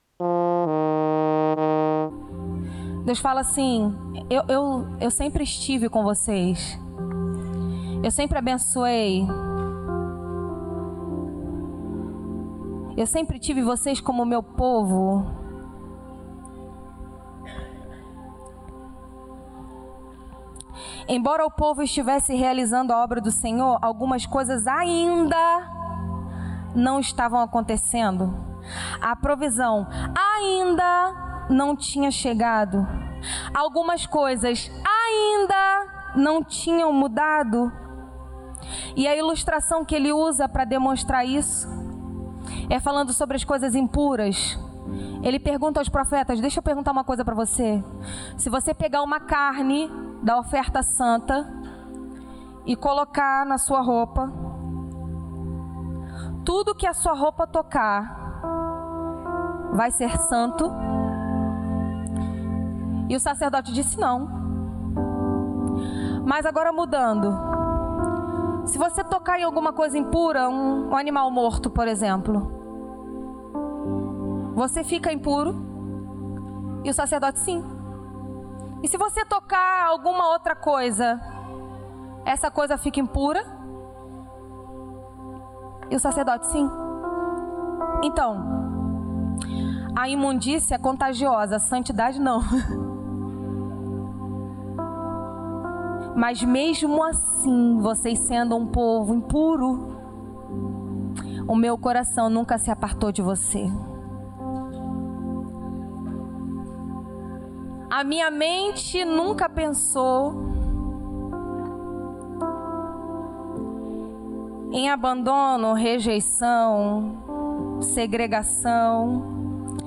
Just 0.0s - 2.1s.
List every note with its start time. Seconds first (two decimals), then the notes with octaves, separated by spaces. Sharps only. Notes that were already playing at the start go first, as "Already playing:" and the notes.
0.20 F3
0.66 D#3
1.56 D#3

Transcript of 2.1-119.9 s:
Deus fala assim: eu, eu, eu sempre estive com vocês. Eu sempre abençoei. Eu sempre tive vocês como meu povo. Embora o povo estivesse realizando a obra do Senhor, algumas coisas ainda não estavam acontecendo. A provisão ainda não tinha chegado. Algumas coisas ainda não tinham mudado. E a ilustração que ele usa para demonstrar isso é falando sobre as coisas impuras. Ele pergunta aos profetas: Deixa eu perguntar uma coisa para você. Se você pegar uma carne da oferta santa e colocar na sua roupa, tudo que a sua roupa tocar vai ser santo? E o sacerdote disse: Não. Mas agora mudando. Se você tocar em alguma coisa impura, um, um animal morto, por exemplo, você fica impuro? E o sacerdote sim. E se você tocar alguma outra coisa, essa coisa fica impura? E o sacerdote sim. Então, a imundícia é contagiosa, a santidade não. Mas mesmo assim, vocês sendo um povo impuro, o meu coração nunca se apartou de você. A minha mente nunca pensou em abandono, rejeição, segregação.